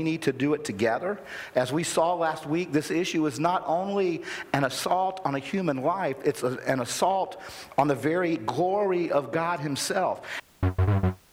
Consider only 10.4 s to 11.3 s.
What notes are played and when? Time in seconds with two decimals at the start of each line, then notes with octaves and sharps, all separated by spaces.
10.63 F#2
10.78 F#2
10.87 G#2
10.93 G2
11.03 F#2